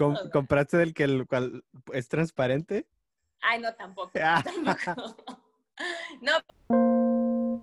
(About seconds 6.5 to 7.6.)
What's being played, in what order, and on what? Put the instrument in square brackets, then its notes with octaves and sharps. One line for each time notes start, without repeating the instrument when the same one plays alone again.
[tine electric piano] A#3 C5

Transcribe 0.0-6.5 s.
Com-. ¿Compraste del que el cual es transparente? Ay, no, tampoco. Ah. tampoco. No,